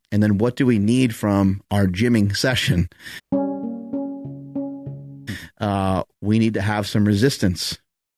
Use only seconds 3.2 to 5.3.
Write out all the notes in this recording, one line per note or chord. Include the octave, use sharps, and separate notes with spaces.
G3 C#4
A#3
C#4
C#3
C#4
C#3